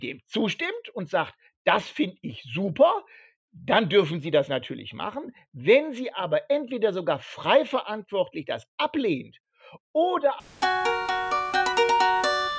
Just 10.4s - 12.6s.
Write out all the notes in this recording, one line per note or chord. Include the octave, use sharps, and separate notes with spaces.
F#4 G#5
A#4
F#4
D5
F#4 G5
B5
A#4 A#5
A#5
F#4
D5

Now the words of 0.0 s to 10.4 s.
dem zustimmt und sagt, das finde ich super, dann dürfen Sie das natürlich machen. Wenn sie aber entweder sogar frei verantwortlich das ablehnt oder